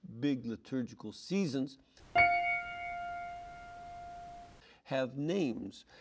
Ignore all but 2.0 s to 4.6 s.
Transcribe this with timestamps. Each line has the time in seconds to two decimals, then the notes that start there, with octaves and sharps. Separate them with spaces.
2.15 F5 C#7